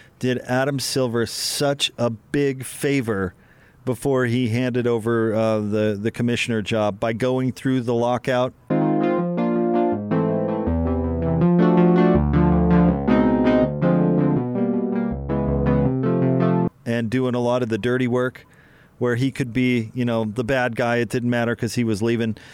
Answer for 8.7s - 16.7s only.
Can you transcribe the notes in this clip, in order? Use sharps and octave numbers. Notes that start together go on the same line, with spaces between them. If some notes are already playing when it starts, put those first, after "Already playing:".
Already playing: D#3 G#3 C4 F4
D#3
G#3 C4 F4
F3
A#3 D4 F4
F3
A#3 D4 F4
G#2
E3 A3 C4 E4
G#2
E3 A3 C4 E4
E2
C3 E3
E2
C3 E3
F3
A3 D4 F#4
F3
A3 D4 F#4
D2
D3 F3
D2
D3 F3
C#2
B2 G#3 C4 D#4
C#2
B2 G#3 C4 D#4
D2
D3 F3 G#3 C4
D2
D3 F3 G#3 C4
B2
G3 A#3
B2
G3 A#3
C#2
C#3 E3 G#3 B3
C#2
C#3 E3 G#3 B3
C3
F3 A3
C3
F3 A3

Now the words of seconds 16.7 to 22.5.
and doing a lot of the dirty work where he could be, you know, the bad guy. It didn't matter because he was leaving,